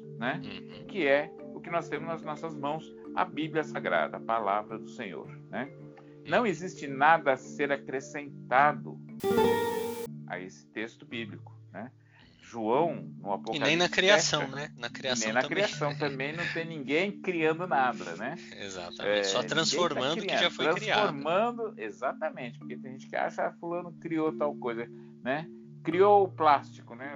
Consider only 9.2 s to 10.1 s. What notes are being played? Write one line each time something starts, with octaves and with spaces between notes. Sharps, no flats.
G4
A#3
A4
A#4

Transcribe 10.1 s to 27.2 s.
a esse texto bíblico, né? João, no Apocalipse. E nem na criação, fecha, né? Na criação nem na também. criação também não tem ninguém criando nada, né? Exatamente. É, Só transformando o tá que já foi transformando, criado. exatamente, porque tem gente que acha que ah, fulano criou tal coisa, né? Criou o plástico, né?